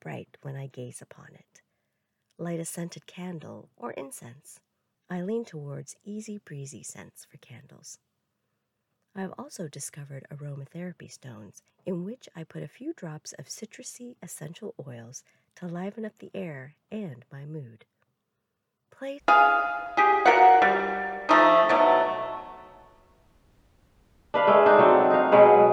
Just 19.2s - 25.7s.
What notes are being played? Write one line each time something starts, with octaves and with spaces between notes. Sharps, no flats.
G#4 F5
G4 G#4
F#4 A#4 F5 F#5
G3
F3 A3 D#4
B2 F#3 A3
D4 B4 F5
G#3 A3
D4 D#4
F#3 C4
D#4 F5
B2 F#3 G#3 B4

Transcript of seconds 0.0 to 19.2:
bright when I gaze upon it light a scented candle or incense, I lean towards easy breezy scents for candles. I have also discovered aromatherapy stones in which I put a few drops of citrusy essential oils to liven up the air and my mood. Play